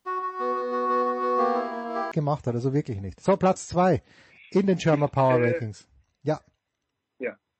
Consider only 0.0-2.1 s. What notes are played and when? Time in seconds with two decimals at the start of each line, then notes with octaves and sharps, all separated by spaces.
0.06 F#4
0.22 F#4
0.39 B3
0.55 B3
0.72 F#4
0.89 B3
1.05 F#4
1.21 B3
1.38 A#3 G4
1.54 E4
1.71 A#3
1.88 E4
1.95 G4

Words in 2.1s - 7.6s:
gemacht hat. Also wirklich nicht. So, Platz zwei in den German Power Rankings. Ja. Ja.